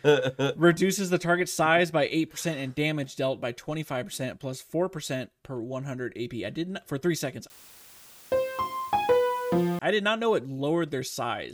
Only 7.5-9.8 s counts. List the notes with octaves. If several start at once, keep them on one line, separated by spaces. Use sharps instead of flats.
C5
C6
G#5
B4
F3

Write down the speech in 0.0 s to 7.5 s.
reduces the target size by 8% and damage dealt by 25% plus 4% per 100 AP. I did not for three seconds.